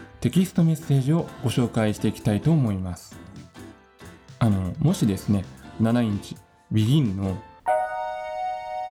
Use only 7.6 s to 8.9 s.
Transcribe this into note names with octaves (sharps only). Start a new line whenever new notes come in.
D#5 F#5 A#5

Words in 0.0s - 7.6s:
テキストメッセージをご紹介していきたいと思います。あのもしですね 7インチ BEGIN の